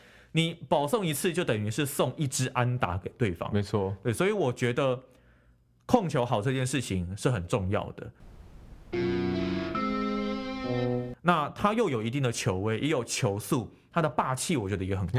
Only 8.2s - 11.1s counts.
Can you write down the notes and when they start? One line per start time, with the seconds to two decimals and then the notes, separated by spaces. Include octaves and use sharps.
8.93 F#2 B2 F4
9.34 D3 E4
9.75 G#3 C4 E6
10.64 B2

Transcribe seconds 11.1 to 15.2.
那他又有一定的球威，也有球速，他的霸气我觉得也很高。